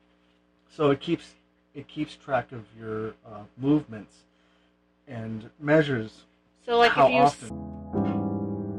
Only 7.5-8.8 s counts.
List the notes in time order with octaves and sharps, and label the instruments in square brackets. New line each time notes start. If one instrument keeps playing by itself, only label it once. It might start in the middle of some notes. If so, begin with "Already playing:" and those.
Already playing: [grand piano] E2 C#3 E3 G#3
G#2 E3 G3 C#4 G4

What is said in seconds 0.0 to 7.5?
So it keeps it keeps track of your uh, movements and measures. So, like, if you often?